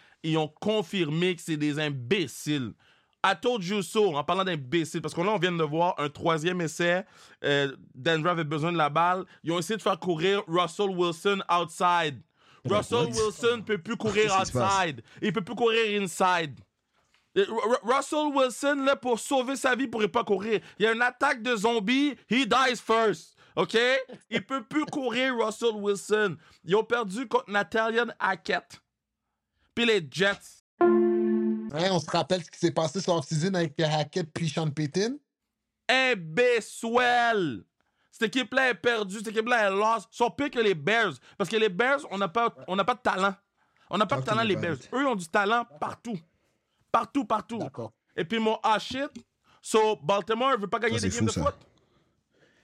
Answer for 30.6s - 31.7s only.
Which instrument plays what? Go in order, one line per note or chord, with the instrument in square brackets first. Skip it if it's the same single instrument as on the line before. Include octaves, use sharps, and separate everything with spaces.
[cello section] A3 [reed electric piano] F4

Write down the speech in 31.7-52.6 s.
Hein, on se rappelle ce qui s'est passé sur off-season avec Hackett puis Sean Payton? Imbécile! Cette équipe-là est perdue, cette équipe-là est lost. Ils sont pires que les Bears. Parce que les Bears, on n'a pas, on pas de talent. On n'a pas de talent, les about Bears. Eux, ils ont du talent partout. Partout, partout. D'accord. Et puis mon ah shit, so Baltimore veut pas gagner Ça, des games de fou, foot.